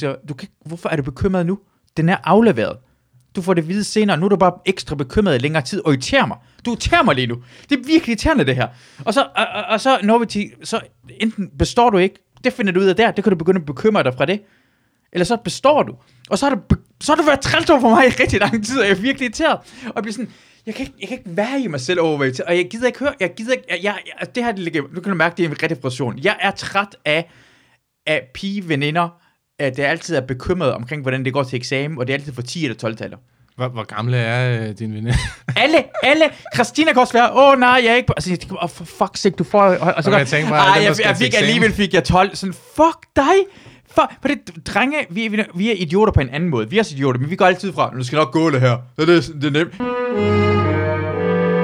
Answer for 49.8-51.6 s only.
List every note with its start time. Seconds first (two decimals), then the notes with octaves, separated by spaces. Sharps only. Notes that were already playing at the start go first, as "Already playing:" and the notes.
Already playing: B3 B4
50.14 G2 D3 F3 G#3 G#4
50.64 D#3 D#4
51.12 F2 D3 G3 B3